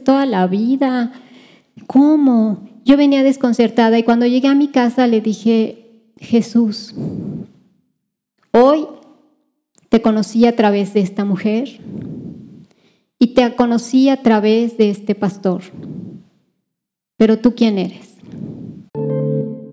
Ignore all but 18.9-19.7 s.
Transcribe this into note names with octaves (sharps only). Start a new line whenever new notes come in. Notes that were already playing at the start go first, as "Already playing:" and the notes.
D3 A3 C4 A4
C5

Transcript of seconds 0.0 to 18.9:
toda la vida. ¿Cómo? Yo venía desconcertada y cuando llegué a mi casa le dije, Jesús, hoy te conocí a través de esta mujer y te conocí a través de este pastor. Pero tú quién eres?